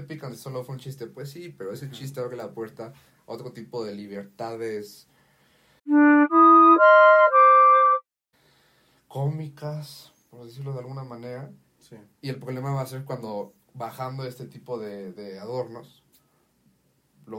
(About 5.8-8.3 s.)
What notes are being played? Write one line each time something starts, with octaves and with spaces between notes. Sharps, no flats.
D4
E4 D#6
D#5 C6 F6
C5 D6